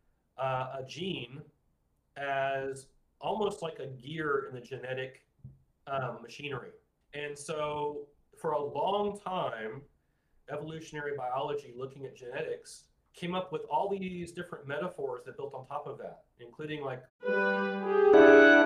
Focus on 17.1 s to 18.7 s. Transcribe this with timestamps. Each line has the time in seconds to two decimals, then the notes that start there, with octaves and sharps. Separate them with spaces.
17.24 G3 B4
17.81 G4 G#4
18.13 D4 E4 F#5